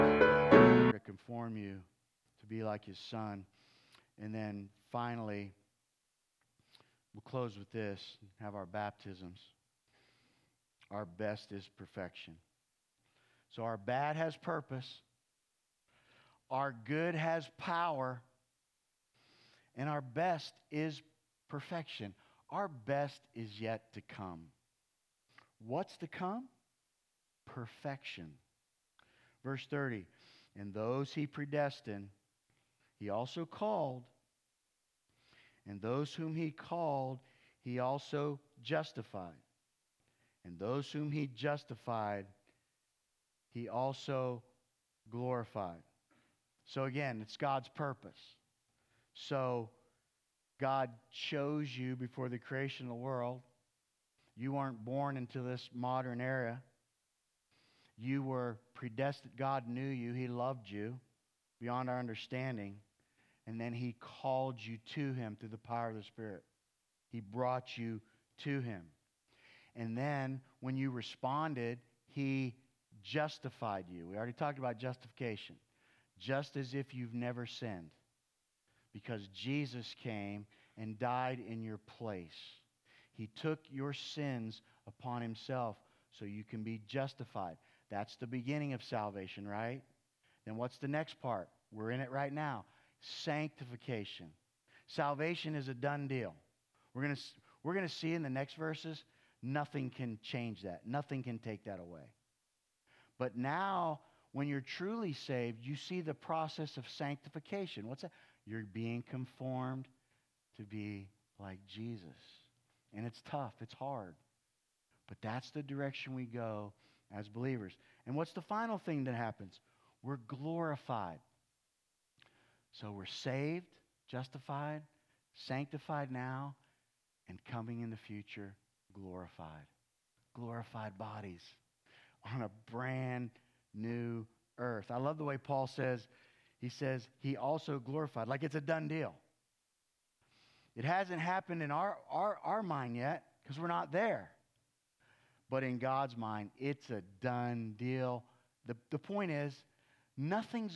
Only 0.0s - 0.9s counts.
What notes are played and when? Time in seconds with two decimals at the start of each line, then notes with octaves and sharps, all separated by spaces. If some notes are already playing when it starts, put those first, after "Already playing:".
Already playing: D2 D3 A3 C#5
0.21 B4
0.51 C#2 B2 F#3 A3 C#5